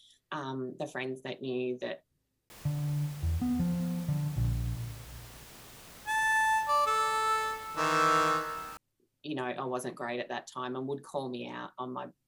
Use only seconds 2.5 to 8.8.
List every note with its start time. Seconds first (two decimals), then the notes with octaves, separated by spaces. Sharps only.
2.65 D3
3.23 E2
3.42 B3
3.60 F3
4.08 D3
4.37 A#1
6.08 A5
6.68 D5
6.87 A4
7.77 D#3 E3 E6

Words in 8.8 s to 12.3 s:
you know, I wasn't great at that time and would call me out on my